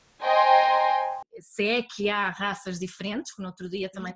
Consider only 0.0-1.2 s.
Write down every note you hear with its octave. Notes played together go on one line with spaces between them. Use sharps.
C5 D#5 G5 G#5 A#5 C6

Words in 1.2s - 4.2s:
se é que há raças diferentes, que no outro dia também uhum.